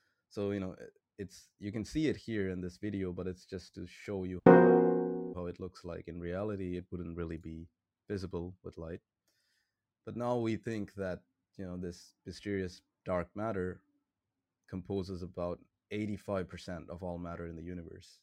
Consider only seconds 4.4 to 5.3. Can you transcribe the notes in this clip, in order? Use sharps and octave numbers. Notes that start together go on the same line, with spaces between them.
F3 B3 C#4 F#4 A#4 C5